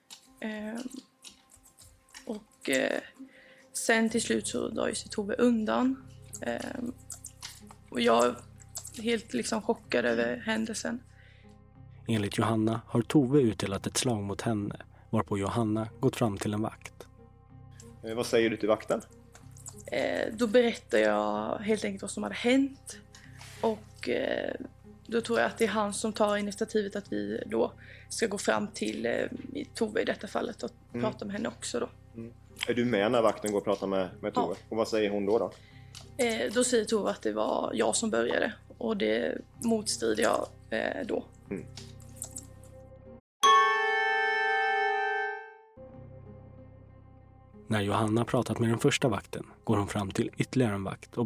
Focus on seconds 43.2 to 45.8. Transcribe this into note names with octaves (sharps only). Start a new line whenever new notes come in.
G#4 A4 G5 C#6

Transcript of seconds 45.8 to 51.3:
När Johanna pratat med den första vakten går hon fram till ytterligare en vakt och